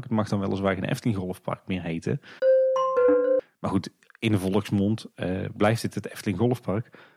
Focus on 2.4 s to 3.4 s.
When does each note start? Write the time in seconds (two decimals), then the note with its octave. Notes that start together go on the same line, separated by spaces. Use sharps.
2.42 C5
2.76 C6
2.97 B4
3.08 D4
3.24 C5